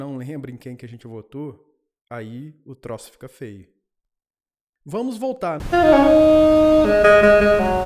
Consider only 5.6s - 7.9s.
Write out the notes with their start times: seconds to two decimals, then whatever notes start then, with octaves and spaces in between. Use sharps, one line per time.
5.73 F4
5.83 D#4
5.93 C#4
6.03 D#4
6.85 G#3
7.04 G#3
7.23 G#3
7.41 G#3
7.59 F#3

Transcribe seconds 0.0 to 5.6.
não lembra em quem que a gente votou, aí o troço fica feio. Vamos voltar